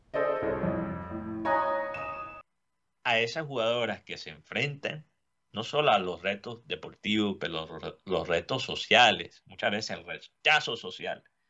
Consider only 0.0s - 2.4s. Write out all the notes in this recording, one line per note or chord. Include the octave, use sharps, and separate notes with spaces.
G#4 A4 C5 D5 D#5
C2 C#5
F2
A2
C#5 D#5 G#5 A#5 D#6 F#6
D#6 E7